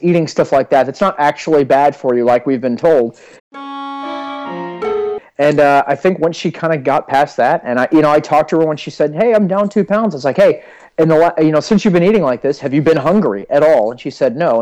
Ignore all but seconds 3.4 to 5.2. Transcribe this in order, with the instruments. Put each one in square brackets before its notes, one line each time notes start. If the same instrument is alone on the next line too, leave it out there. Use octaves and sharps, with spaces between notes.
[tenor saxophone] C#4 [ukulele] C#5
[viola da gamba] E4 [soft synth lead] D5
[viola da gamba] F3 [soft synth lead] A#5
[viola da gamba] A3 [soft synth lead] G#4 [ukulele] A4 F#5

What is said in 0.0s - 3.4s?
eating stuff like that. It's not actually bad for you, like we've been told.